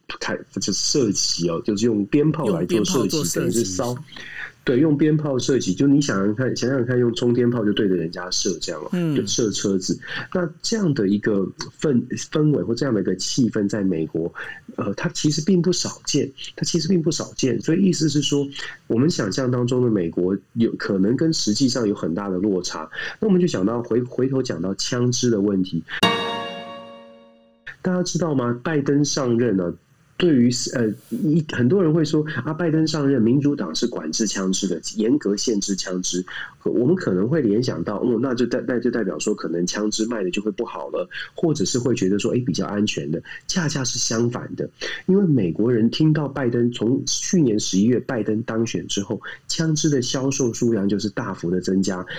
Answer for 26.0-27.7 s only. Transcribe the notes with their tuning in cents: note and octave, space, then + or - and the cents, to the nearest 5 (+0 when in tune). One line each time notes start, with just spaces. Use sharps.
A#3 -5 C#5 +15 A#5 +0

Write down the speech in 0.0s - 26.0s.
开就是射击哦，就是用鞭炮来做射击，等于是烧。对，用鞭炮射击，就你想想看，想想看，用冲天炮就对着人家射，这样就射车子。那这样的一个氛氛围或这样的一个气氛，在美国，呃，它其实并不少见，它其实并不少见。所以意思是说，我们想象当中的美国有可能跟实际上有很大的落差。那我们就讲到回回头讲到枪支的问题，